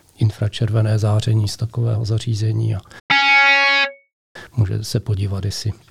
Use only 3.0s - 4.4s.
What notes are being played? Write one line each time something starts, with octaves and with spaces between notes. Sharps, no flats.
C#4